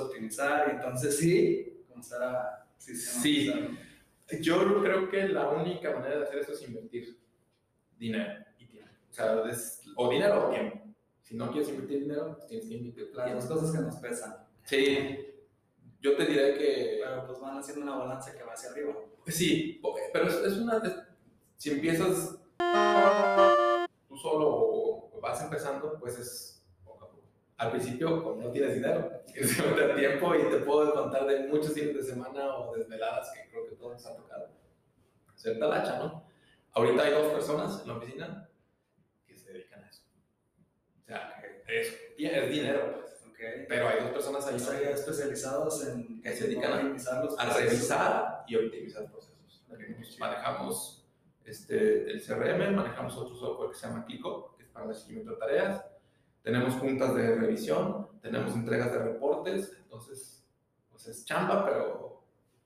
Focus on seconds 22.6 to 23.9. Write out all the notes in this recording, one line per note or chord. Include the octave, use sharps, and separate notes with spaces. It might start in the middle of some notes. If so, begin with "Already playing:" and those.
Already playing: F4
G#3 D#5
G3 F5
D5
D#5
G3
F5
F4 D5
F4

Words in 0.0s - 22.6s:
optimizar y entonces sí, comenzar a sistematizar. Sí, yo creo que la única manera de hacer eso es invertir dinero y tiempo. O sea, es, o dinero o tiempo si no quieres invertir dinero, pues tienes que invertir. Las dos cosas que nos pesan. Sí. Yo te diré que. Pero pues van haciendo una balanza que va hacia arriba. Sí, pero es, es una. Es, si empiezas